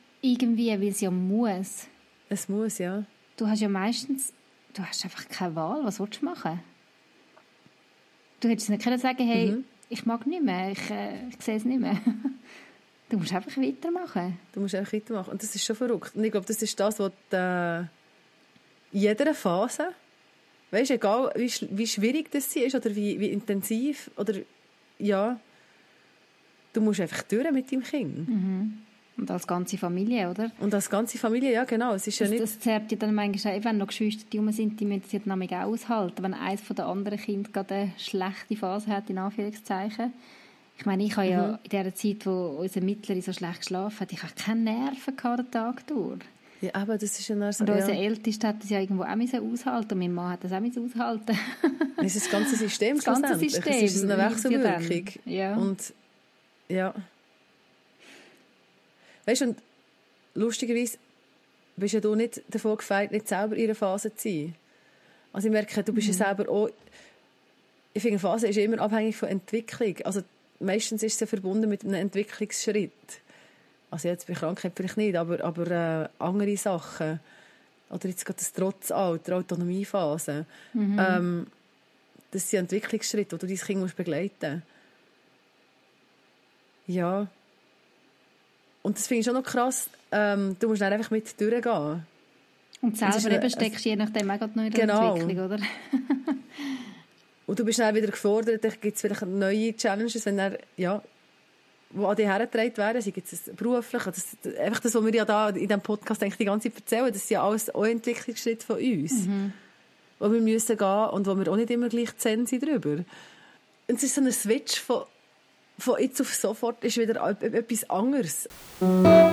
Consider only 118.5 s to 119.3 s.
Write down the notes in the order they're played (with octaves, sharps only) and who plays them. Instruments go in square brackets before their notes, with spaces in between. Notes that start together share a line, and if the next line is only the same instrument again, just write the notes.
[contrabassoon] F#3
[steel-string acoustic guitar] E4 G#4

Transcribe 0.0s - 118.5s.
irgendwie, weil es ja muss. Es muss, ja. Du hast ja meistens, du hast einfach keine Wahl. Was willst du machen? Du hättest nicht können sagen, hey, mhm. ich mag nicht mehr, ich, äh, ich sehe es nicht mehr. Du musst einfach weitermachen. Du musst einfach weitermachen. Und das ist schon verrückt. Und ich glaube, das ist das, was äh, in jeder Phase, weißt du, egal wie, wie schwierig das ist oder wie, wie intensiv, oder ja, du musst einfach durch mit deinem Kind. Mhm. Und als ganze Familie, oder? Und als ganze Familie, ja genau. Es ist das, ja nicht... das zerrt ja dann manchmal, wenn noch Geschwister die rum sind, die müssen es dann auch aushalten. Wenn eines von den anderen Kindern gerade eine schlechte Phase hat, in Anführungszeichen. Ich meine, ich habe mhm. ja in der Zeit, wo unser Mittlerer so schlecht geschlafen hat, ich habe keine Nerven den Tag durch. Ja, aber das ist ja so, Und unser ja. Ältester hat das ja irgendwo auch aushalten und mein Mann hat das auch aushalten Das ist das ganze System Das ganze System. Es ist eine Wechselwirkung. Ja. Und, ja. Weißt du, und lustigerweise bist ja du nicht davon gefeit, nicht selber in einer Phase zu sein. Also ich merke, du bist mhm. ja selber auch, ich finde, eine Phase ist immer abhängig von Entwicklung. Also meistens ist es ja verbunden mit einem Entwicklungsschritt. Also jetzt bei Krankheit vielleicht nicht, aber, aber äh, andere Sachen. Oder jetzt gerade das Trotzalter, Autonomiephase. Mhm. Ähm, das sind Entwicklungsschritte, wo du dein Kind musst begleiten musst. Ja. Und das finde ich schon noch krass. Ähm, du musst dann einfach mit durchgehen. Und selber eben steckst je nachdem auch noch in der genau. Entwicklung, oder? und du bist dann wieder gefordert, dann gibt es vielleicht neue Challenges, wenn dann, ja, wo an dich hergetragen werden, sei es beruflich, das, einfach das, was wir ja da in diesem Podcast eigentlich die ganze Zeit erzählen, das ist ja alles auch Entwicklungsschritte von uns. Mhm. Wo wir müssen gehen und wo wir auch nicht immer gleich zen sind drüber. Und es ist so ein Switch von von jetzt auf sofort ist wieder etwas anderes.